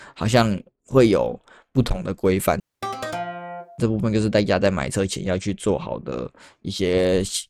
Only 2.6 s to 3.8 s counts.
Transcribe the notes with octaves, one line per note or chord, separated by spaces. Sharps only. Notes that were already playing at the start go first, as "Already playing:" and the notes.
G4
C4
D#4
F3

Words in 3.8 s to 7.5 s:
这部分就是大家在买车前要去做好的一些